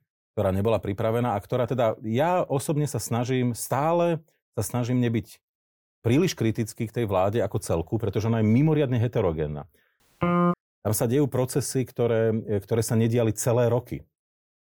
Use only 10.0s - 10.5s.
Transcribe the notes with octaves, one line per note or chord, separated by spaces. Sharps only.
F3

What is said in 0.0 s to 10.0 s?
ktorá nebola pripravená a ktorá teda, ja osobne sa snažím, stále sa snažím nebyť príliš kritický k tej vláde ako celku, pretože ona je mimoriadne heterogénna.